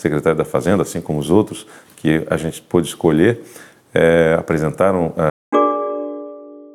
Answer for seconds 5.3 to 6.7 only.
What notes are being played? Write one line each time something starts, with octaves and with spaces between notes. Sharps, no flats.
D4 F#4 G#4 A#4 D5 D6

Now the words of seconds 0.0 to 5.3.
Secretário da Fazenda, assim como os outros que a gente pôde escolher é, apresentaram uh,